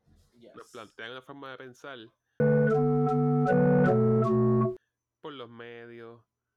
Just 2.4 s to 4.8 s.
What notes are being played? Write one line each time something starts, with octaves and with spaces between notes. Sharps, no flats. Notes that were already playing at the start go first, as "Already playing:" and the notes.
Already playing: D3 A3 B4
D3 B3 A4
D3 B3 A4
D3 F#3 B3 B4
B2 A3 A4
B2 A3 F#4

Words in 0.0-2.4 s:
Nos plantean una forma de pensar